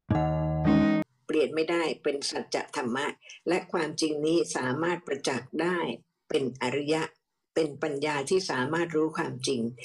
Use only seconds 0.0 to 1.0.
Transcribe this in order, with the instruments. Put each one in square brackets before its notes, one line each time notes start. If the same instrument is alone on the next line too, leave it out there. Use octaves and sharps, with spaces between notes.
[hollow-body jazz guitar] D#2 G#2 [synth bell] D#4 F#5
[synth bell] E3 G#3 C#4 [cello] D#4